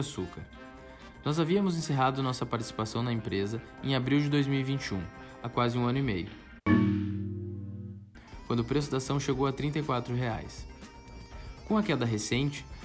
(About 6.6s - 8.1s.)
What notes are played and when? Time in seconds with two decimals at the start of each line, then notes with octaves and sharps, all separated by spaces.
6.66 G2 A#2 A#3 D#4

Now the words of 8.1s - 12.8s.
quando o preço da ação chegou a 34 reais. Com a queda recente,